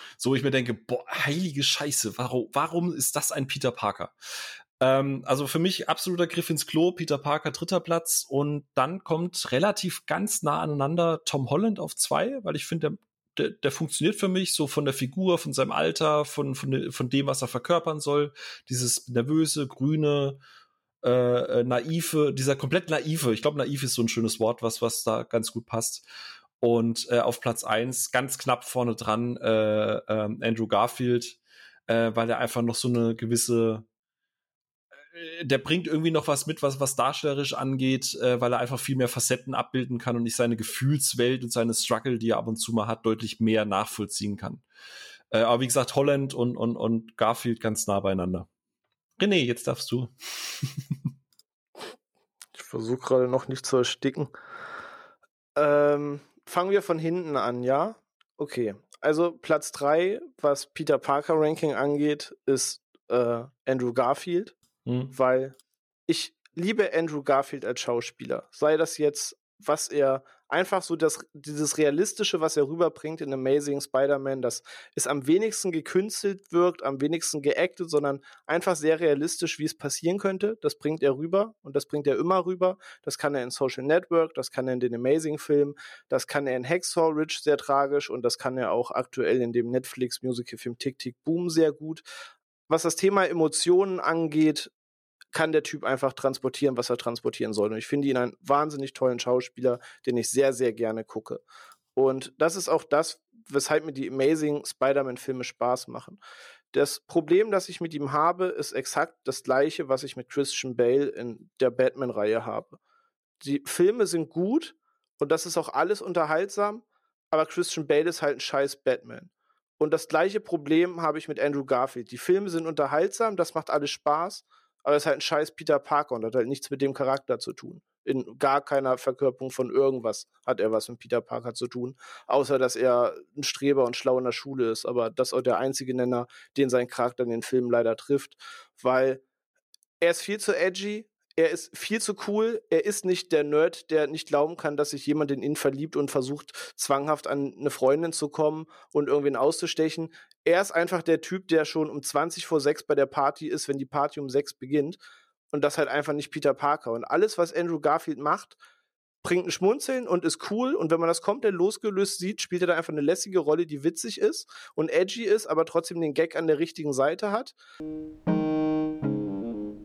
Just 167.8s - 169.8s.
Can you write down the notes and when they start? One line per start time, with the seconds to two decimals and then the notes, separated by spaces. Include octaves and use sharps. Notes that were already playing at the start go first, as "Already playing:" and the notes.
Already playing: D#3
168.27 D#3 F3 G#3 D#4
169.02 G#2 C#3 G#3 C#4 G#4
169.28 G2
169.42 A#2
169.52 G#2